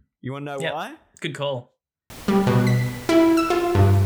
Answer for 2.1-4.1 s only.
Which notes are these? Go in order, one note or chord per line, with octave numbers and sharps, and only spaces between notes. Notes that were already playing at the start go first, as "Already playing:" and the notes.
G3
B2
B6
E4
E6
F4
G2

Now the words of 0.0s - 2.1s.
You want to know Yep. why? Good call.